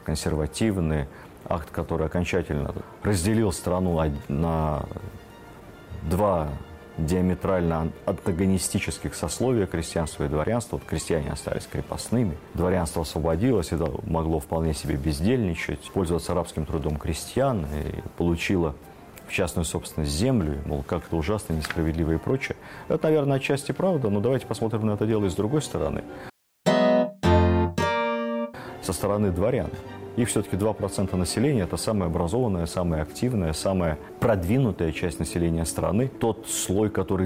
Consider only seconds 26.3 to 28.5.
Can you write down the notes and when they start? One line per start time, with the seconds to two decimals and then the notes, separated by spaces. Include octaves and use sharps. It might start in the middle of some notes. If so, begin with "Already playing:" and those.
26.66 F#3 G#3 B3 D#5 E5
27.23 F2 A3 F4 C5 D#5
27.78 A#3 A#4 D5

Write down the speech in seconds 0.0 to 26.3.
консервативный акт, который окончательно разделил страну на два диаметрально антагонистических сословия крестьянства и дворянства. Вот крестьяне остались крепостными, дворянство освободилось, это могло вполне себе бездельничать, пользоваться рабским трудом крестьян и получило в частную собственность землю, мол, как это ужасно, несправедливо и прочее. Это, наверное, отчасти правда, но давайте посмотрим на это дело и с другой стороны,